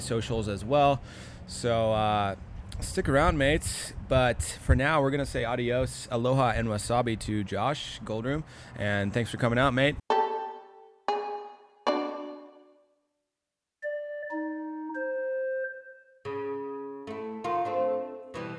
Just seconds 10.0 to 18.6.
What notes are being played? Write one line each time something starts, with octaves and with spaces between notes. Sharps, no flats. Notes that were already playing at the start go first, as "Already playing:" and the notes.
G4 A4
G#4
D4 F#4 D5
D5
D#4
C5
C#3
A3 E4
D#3 F4
A3 C4 D4
B2 E3 G3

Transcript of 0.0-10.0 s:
socials as well. So uh, stick around, mates. But for now, we're going to say adios, aloha, and wasabi to Josh Goldroom. And thanks for coming out, mate.